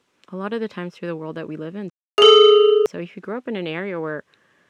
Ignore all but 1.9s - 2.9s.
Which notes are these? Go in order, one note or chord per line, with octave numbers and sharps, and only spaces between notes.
G#4
A4